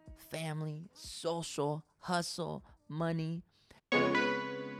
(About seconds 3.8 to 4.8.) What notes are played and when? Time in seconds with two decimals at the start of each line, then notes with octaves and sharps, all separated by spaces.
3.92 F2 C#3 G#3 B3 C#5 C#6
4.15 B4 B5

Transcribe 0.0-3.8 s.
family, social, hustle, money.